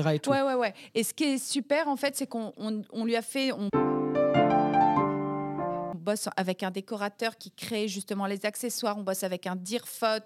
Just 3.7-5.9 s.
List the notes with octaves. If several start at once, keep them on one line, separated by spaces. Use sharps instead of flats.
D3 G3 C4 F4 A4
D5
D3 F3 A3 D4 F4 F5
G5
G5
A5
D3 G3 D4 C6
F3 D4 F4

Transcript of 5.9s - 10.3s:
bosse avec un décorateur qui crée justement les accessoires, on bosse avec un dirfot,